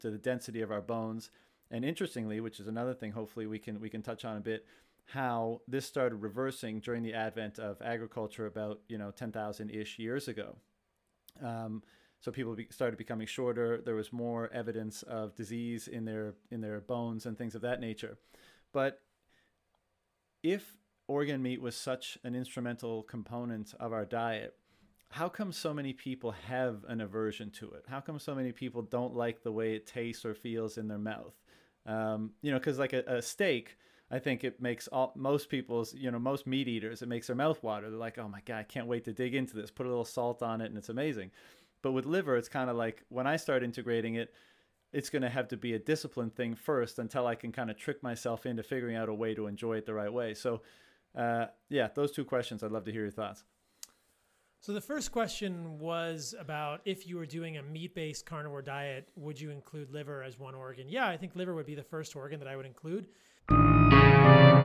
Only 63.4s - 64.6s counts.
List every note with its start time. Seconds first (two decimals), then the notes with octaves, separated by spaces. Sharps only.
63.50 A1 D#3 E3 D4 D#6
63.92 C#3 E3 G#4 C#6
64.24 C3 D5